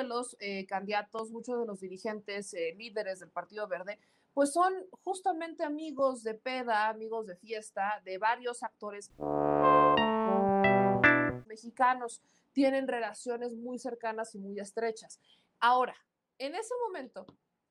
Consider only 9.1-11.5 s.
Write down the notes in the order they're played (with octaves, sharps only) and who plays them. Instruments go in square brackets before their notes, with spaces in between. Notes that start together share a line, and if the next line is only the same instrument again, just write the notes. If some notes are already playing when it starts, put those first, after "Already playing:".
[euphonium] D2
[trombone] C5
[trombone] A3 [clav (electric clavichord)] A#5
[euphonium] G3
[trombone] B2 [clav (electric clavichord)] E5
[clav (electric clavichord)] D4 E4 A5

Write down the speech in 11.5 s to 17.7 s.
mexicanos. Tienen relaciones muy cercanas y muy estrechas. Ahora, en ese momento,